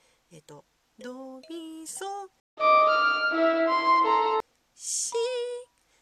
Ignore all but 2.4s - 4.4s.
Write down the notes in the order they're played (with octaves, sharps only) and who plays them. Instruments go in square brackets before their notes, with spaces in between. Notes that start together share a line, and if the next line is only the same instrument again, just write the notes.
[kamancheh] D#5 D6
F6
E4 E5
C6
A4 A#5